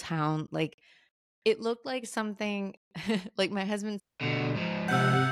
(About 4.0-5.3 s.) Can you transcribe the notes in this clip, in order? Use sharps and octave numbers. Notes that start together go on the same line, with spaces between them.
B2 D3
G#2 F3
C3 F#5 E6 G6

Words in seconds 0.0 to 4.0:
town. Like it looked like something like my husband